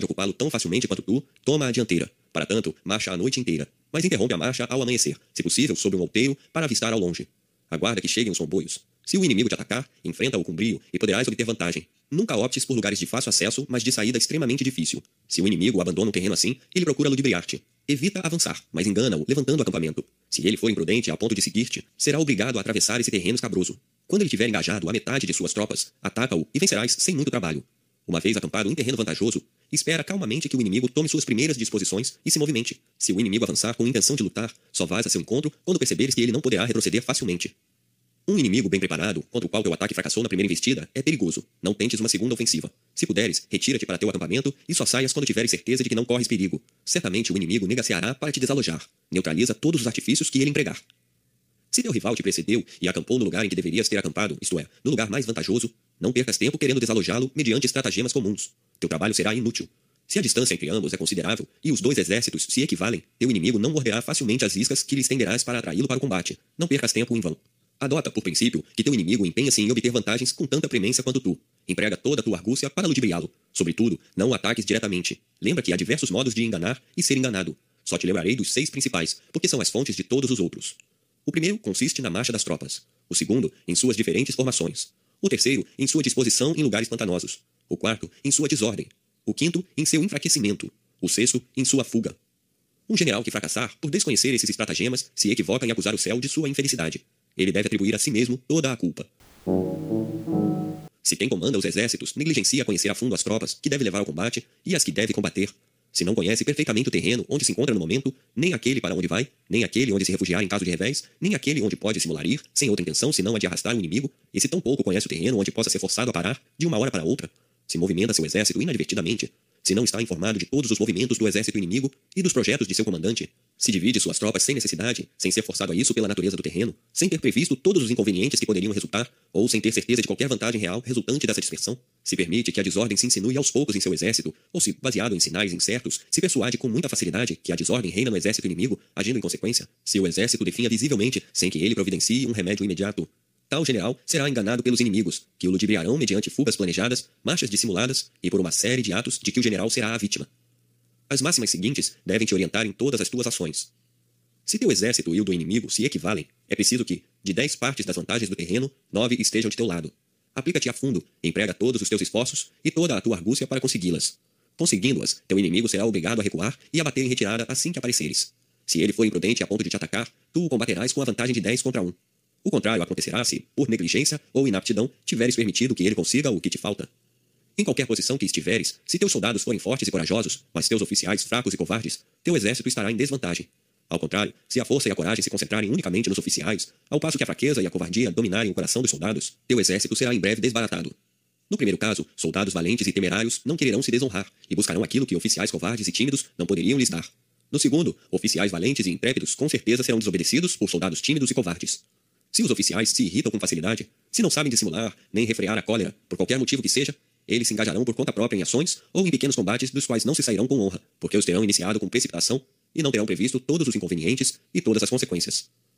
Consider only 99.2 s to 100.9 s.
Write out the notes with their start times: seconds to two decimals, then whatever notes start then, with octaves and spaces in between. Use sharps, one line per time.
99.47 F#2 E3 G#3
99.62 D#3
99.76 D#3
99.89 A2 E3
99.99 D#3
100.09 E3
100.27 E3
100.32 G#2 D#3 F#3